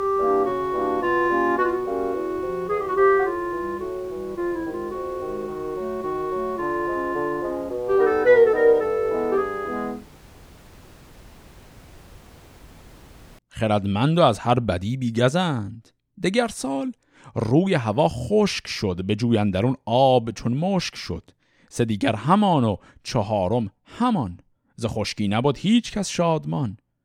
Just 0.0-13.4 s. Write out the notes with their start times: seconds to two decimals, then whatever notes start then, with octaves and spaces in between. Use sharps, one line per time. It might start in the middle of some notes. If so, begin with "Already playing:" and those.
Already playing: G4
0.18 E3 G3 A#3 D4
0.45 C#3 F#4
0.73 E3 G3 A#3 D4
1.01 B2 F4
1.29 G3 A#3 C#4
1.57 B2 F#4
1.65 F4
1.72 F#4
1.85 G3 A#3 C#4
2.13 E2
2.40 C3 F3
2.68 E2 G#4
2.78 G4
2.87 F#4
2.96 C3 F3 G4
3.18 F#4
3.24 A2 F4
3.52 E3 G3
3.79 A2 F#4
4.08 E3 G3
4.35 F2 F4
4.54 E4
4.64 C3 D#3 G#3
4.72 F4
4.91 F2 F#4
5.19 C3 D#3 G#3
5.47 D#3
5.75 F#3 A3
6.03 D#3 F#4
6.30 F#3 A3
6.58 D3 F4
6.86 F3 G#3 C#4
7.14 D3
7.42 F3 G#3 C#4
7.69 B2
7.88 G4
7.97 G3 B3 D#4 A#4
8.06 A4
8.25 B2 B4
8.35 A#4
8.45 A4
8.53 G3 B3 D#4 A#4
8.73 A#4
8.81 G2 A4
9.09 E3 G#3 B3
9.31 G4
9.36 G2 G#4
9.64 E3 G#3 B3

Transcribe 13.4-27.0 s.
خردمند و از هر بدی بیگزند. دگر سال روی هوا خشک شد به جویندرون آب چون مشک شد. سه دیگر همان و چهارم همان. ز خشکی نبود هیچ کس شادمان.